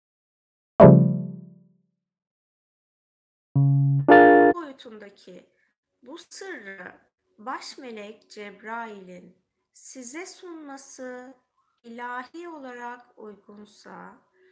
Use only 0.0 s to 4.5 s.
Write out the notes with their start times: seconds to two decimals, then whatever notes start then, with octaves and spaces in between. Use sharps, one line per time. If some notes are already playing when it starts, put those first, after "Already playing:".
0.80 C#3 F3 G3 A3
3.56 C#3
4.08 D4 F4 G#4 A#4 F5 A6